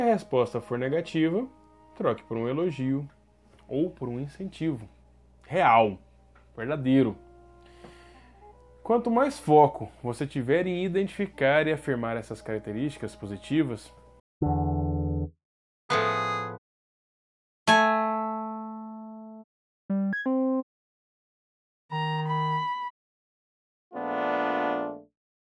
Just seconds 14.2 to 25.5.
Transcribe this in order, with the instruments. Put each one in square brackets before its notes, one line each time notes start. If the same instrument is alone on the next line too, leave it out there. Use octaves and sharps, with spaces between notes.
[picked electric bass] E2 D3
[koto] A2 F3 B3 [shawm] G#4
[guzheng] A3 G#5
[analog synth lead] G3
G#6
C4
[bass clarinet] D#3 [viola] A#5
[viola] B5
[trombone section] A#1 A3 B3 D4 F4